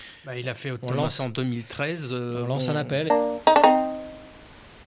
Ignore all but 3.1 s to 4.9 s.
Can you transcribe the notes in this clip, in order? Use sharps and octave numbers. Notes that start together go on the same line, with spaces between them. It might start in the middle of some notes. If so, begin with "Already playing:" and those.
Already playing: A#3 D4
D#4
D4
C4 D#4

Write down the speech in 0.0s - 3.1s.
Bah, il a fait On lance- en 2013. euh, On lance un appel.